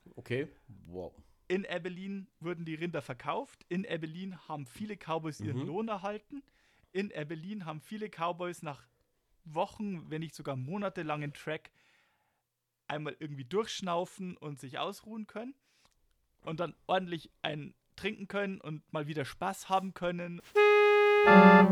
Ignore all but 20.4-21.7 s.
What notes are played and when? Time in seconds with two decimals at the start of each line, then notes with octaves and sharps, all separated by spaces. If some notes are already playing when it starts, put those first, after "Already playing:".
20.55 G#4
21.26 F#3 G3 D5 F5 A5